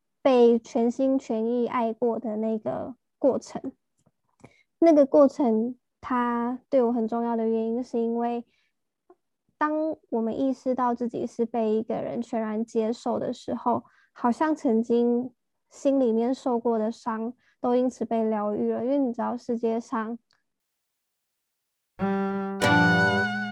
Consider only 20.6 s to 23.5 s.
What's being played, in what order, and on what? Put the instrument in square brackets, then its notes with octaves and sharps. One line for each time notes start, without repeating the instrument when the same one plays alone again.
[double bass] G3
[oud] G2 D4 [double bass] A#2 F3 [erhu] F#5
[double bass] G#3